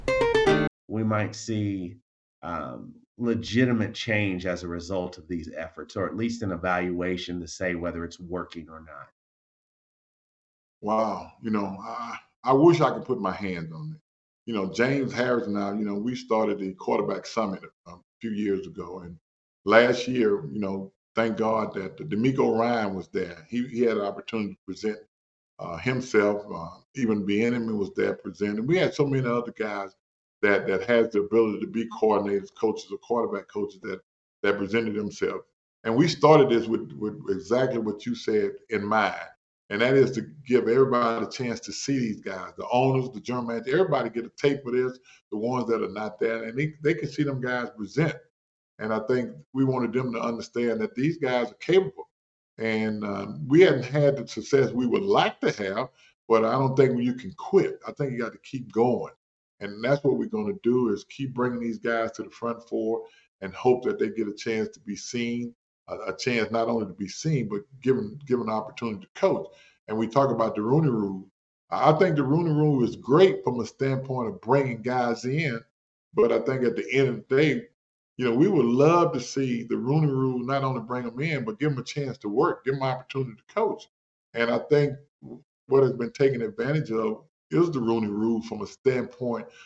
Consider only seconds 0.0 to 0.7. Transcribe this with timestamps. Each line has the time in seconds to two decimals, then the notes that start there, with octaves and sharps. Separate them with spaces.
0.08 C5
0.21 A#4
0.34 A4
0.46 D#3 A3 D4 G4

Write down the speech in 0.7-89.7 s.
we might see um, legitimate change as a result of these efforts, or at least an evaluation to say whether it's working or not? Wow, you know, I, I wish I could put my hands on it. You know, James Harris and I, you know, we started the quarterback summit a few years ago, and last year, you know, thank God that DeMeco Ryan was there. He, he had an opportunity to present uh, himself. Uh, even Bieniemy was there presenting. We had so many other guys that that has the ability to be coordinators, coaches, or quarterback coaches that that presented themselves. And we started this with, with exactly what you said in mind. And that is to give everybody a chance to see these guys, the owners, the general manager, everybody get a tape of this, the ones that are not there, and they, they can see them guys present. And I think we wanted them to understand that these guys are capable. And um, we hadn't had the success we would like to have, but I don't think you can quit. I think you got to keep going. And that's what we're going to do is keep bringing these guys to the front four and hope that they get a chance to be seen, a, a chance not only to be seen, but given given an opportunity to coach. And we talk about the Rooney Rule. I think the Rooney Rule is great from a standpoint of bringing guys in, but I think at the end of the day, you know, we would love to see the Rooney Rule not only bring them in, but give them a chance to work, give them an opportunity to coach. And I think what has been taken advantage of is the Rooney Rule from a standpoint